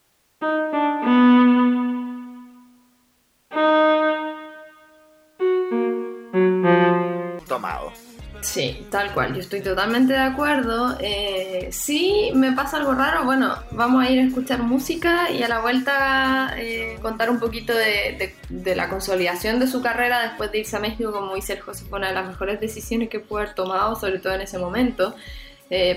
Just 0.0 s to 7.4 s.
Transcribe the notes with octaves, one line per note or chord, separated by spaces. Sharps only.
D#4
D4
B3
D#4
F#4
A#3
F#3
F3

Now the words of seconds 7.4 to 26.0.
tomado. Sí, tal cual, yo estoy totalmente de acuerdo. Eh, sí, me pasa algo raro. Bueno, vamos a ir a escuchar música y a la vuelta eh, contar un poquito de, de- de la consolidación de su carrera después de irse a México, como dice el José, fue una de las mejores decisiones que pudo haber tomado, sobre todo en ese momento. Eh,